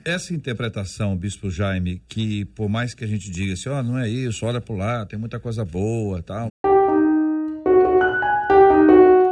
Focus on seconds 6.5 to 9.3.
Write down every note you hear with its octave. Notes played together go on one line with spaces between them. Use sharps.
G4
D#4
F#4
F#4
F#6
G#5
G4
D#4
F#4